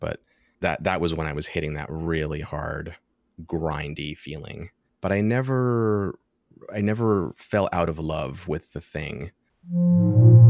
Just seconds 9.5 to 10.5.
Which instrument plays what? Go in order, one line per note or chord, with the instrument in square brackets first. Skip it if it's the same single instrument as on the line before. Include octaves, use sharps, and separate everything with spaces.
[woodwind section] F3
G#2
A#2